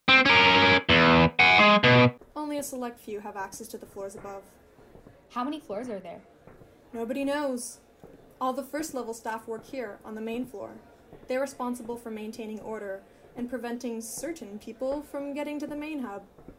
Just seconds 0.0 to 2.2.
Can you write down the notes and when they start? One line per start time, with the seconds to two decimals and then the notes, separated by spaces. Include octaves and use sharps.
0.09 C4
0.26 C#4 A#4
0.89 E2
1.40 F#5 G#5
1.58 G#3
1.84 B2